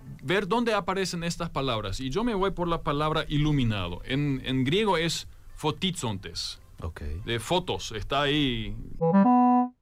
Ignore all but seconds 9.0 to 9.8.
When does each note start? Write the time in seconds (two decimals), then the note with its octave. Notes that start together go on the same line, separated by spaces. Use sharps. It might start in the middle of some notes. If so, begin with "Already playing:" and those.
9.01 E3
9.13 G3
9.25 B3